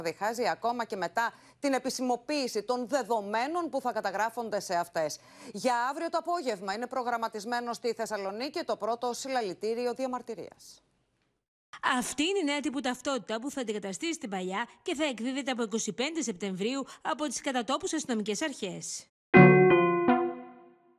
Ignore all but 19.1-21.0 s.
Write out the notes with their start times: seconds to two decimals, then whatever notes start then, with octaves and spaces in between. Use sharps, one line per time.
19.34 D3 F#3 B3 F4 F#4
19.70 F3 F4
20.08 B3 F4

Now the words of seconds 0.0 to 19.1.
διχάζει ακόμα και μετά την επισημοποίηση των δεδομένων που θα καταγράφονται σε αυτές. Για αύριο το απόγευμα είναι προγραμματισμένο στη Θεσσαλονίκη το πρώτο συλλαλητήριο διαμαρτυρίας. Αυτή είναι η νέα τύπου ταυτότητα που θα αντικαταστήσει την παλιά και θα εκδίδεται από 25 Σεπτεμβρίου από τις κατατόπους αστυνομικές αρχές.